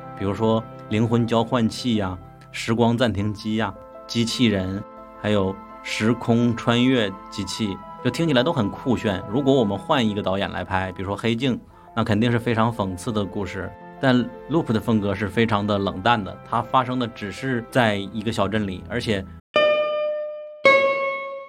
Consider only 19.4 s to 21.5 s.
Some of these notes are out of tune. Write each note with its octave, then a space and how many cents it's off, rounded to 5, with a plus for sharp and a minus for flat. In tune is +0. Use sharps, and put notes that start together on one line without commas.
D5 +45
C#5 -20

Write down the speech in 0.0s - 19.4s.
比如说灵魂交换器呀、时光暂停机呀、机器人，还有时空穿越机器，就听起来都很酷炫。如果我们换一个导演来拍，比如说《黑镜》。那肯定是非常讽刺的故事，但 Loop 的风格是非常的冷淡的。它发生的只是在一个小镇里，而且